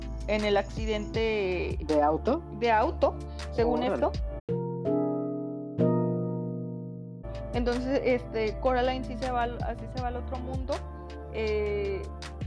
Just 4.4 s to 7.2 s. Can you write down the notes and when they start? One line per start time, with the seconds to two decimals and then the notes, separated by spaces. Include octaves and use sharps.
4.49 C3 F3 A#4
4.85 C4 D4 G#4 E5
5.78 B2 F3 B3 A#4 D#5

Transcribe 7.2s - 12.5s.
Entonces, este, Coraline sí se va, al- así se va al otro mundo, eh,